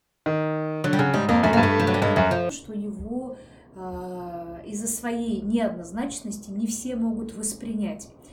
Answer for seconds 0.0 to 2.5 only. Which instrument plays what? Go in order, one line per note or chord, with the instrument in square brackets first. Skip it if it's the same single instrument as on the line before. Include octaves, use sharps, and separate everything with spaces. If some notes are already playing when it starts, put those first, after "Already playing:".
[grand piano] D#3
[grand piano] D3 [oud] F#3
[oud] G3
[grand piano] C#3 [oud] F#3
[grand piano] G#2 [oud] G3
[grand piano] F2 [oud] A#3
[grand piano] F#2 [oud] A3
[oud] A#3
[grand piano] G2
[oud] A3
F3
F#3
G3
[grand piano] G2 [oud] G#3
[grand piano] F#2 [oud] F#3
[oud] F3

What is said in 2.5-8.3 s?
что его э, из-за своей неоднозначности не все могут воспринять.